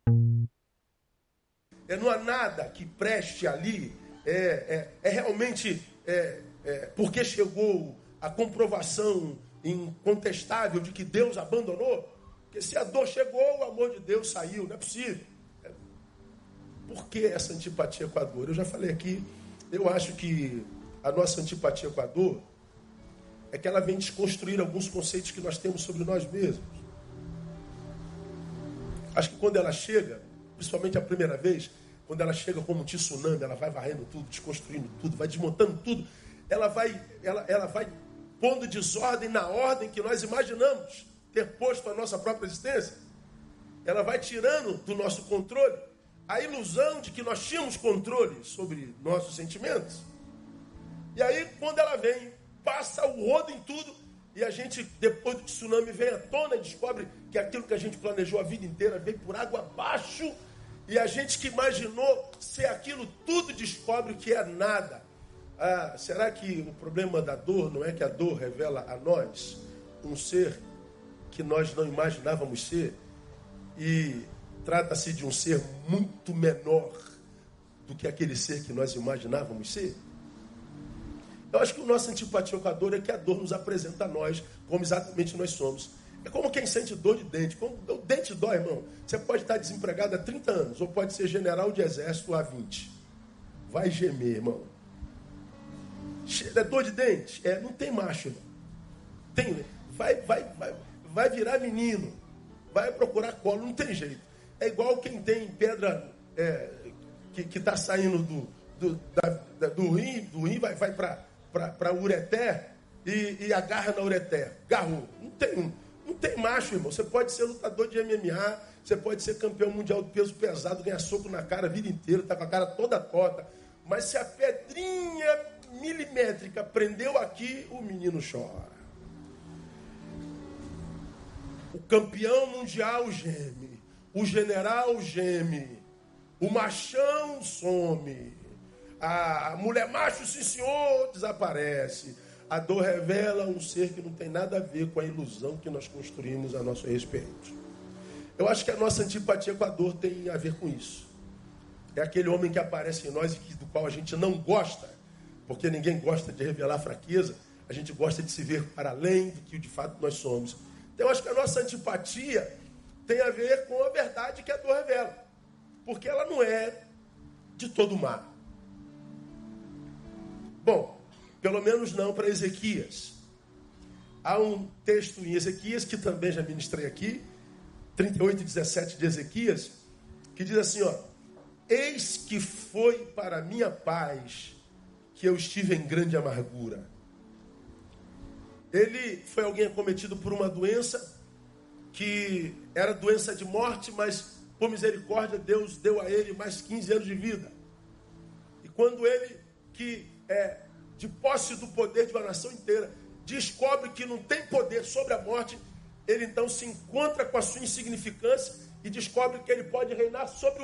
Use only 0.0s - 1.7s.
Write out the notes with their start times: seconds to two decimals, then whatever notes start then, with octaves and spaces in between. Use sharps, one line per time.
0.07 A#2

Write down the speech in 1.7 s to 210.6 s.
É, não há nada que preste ali. É, é, é realmente é, é, porque chegou a comprovação incontestável de que Deus abandonou. Porque se a dor chegou, o amor de Deus saiu. Não é possível. É, por que essa antipatia com a dor? Eu já falei aqui, eu acho que a nossa antipatia com a dor é que ela vem desconstruir alguns conceitos que nós temos sobre nós mesmos. Acho que quando ela chega, principalmente a primeira vez, quando ela chega como um tsunami, ela vai varrendo tudo, desconstruindo tudo, vai desmontando tudo, ela vai, ela, ela vai pondo desordem na ordem que nós imaginamos ter posto a nossa própria existência. Ela vai tirando do nosso controle a ilusão de que nós tínhamos controle sobre nossos sentimentos. E aí, quando ela vem, passa o rodo em tudo, e a gente, depois do tsunami, vem à tona e descobre que aquilo que a gente planejou a vida inteira veio por água abaixo. E a gente que imaginou ser aquilo tudo descobre que é nada. Ah, será que o problema da dor não é que a dor revela a nós um ser que nós não imaginávamos ser? E trata-se de um ser muito menor do que aquele ser que nós imaginávamos ser? Eu acho que o nosso antipatia com a dor é que a dor nos apresenta a nós como exatamente nós somos. É como quem sente dor de dente. Como, o dente dói, irmão. Você pode estar desempregado há 30 anos, ou pode ser general de exército há 20. Vai gemer, irmão. É dor de dente? É, não tem macho, irmão. Tem, vai, vai, vai, vai virar menino. Vai procurar colo, não tem jeito. É igual quem tem pedra é, que está saindo do, do, da, da, do rim, do rim vai, vai para ureté e, e agarra na ureté. Garrou. Não tem, não tem macho, irmão. Você pode ser lutador de MMA, você pode ser campeão mundial de peso pesado, ganhar soco na cara a vida inteira, tá com a cara toda torta. Mas se a pedrinha milimétrica prendeu aqui, o menino chora. O campeão mundial geme. O general geme. O machão some. A mulher macho, sim senhor, desaparece. A dor revela um ser que não tem nada a ver com a ilusão que nós construímos a nosso respeito. Eu acho que a nossa antipatia com a dor tem a ver com isso. É aquele homem que aparece em nós e que, do qual a gente não gosta, porque ninguém gosta de revelar fraqueza, a gente gosta de se ver para além do que de fato nós somos. Então eu acho que a nossa antipatia tem a ver com a verdade que a dor revela. Porque ela não é de todo mar. Bom, pelo menos não para Ezequias. há um texto em Ezequias, que também já ministrei aqui, 38 e 17 de Ezequias, que diz assim: ó, Eis que foi para minha paz que eu estive em grande amargura. Ele foi alguém acometido por uma doença que era doença de morte, mas por misericórdia Deus deu a ele mais 15 anos de vida. E quando ele, que é de posse do poder de uma nação inteira, descobre que não tem poder sobre a morte, ele então se encontra com a sua insignificância e descobre que ele pode reinar sobre